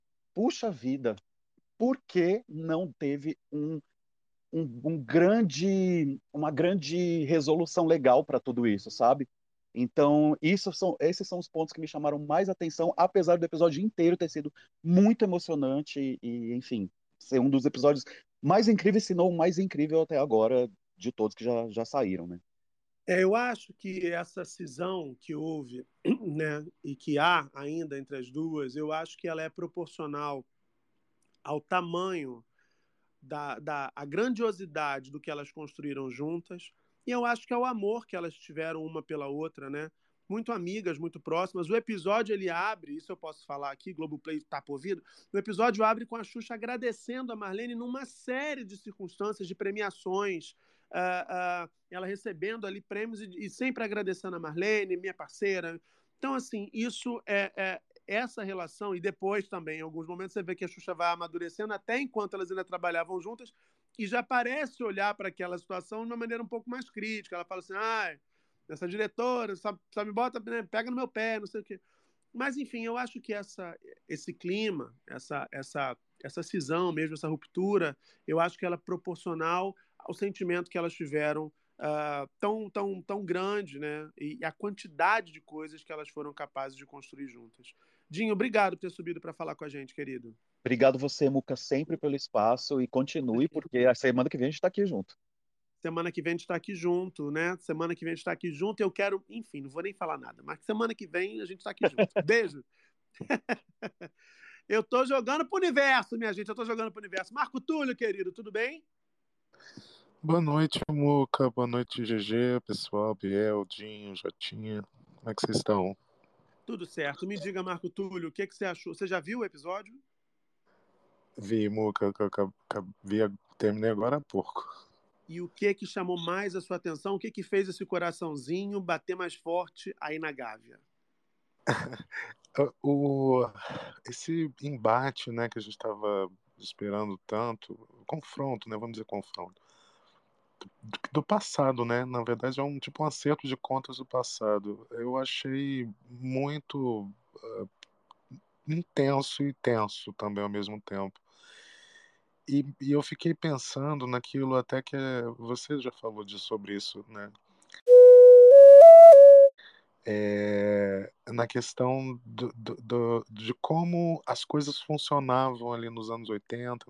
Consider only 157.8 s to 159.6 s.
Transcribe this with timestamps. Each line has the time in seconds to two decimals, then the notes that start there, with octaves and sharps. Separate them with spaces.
157.89 B4
158.51 C#5
158.81 E5
159.13 C#5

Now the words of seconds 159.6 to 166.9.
É, na questão do, do, do, de como as coisas funcionavam ali nos anos 80,